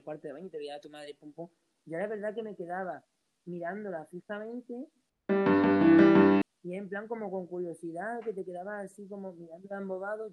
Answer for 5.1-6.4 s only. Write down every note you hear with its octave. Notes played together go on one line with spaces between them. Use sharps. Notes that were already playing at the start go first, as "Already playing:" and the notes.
G3
G2
G2
E3
G3
G2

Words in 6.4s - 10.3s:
y en plan como con curiosidad, que te quedaba así como mirando embobado.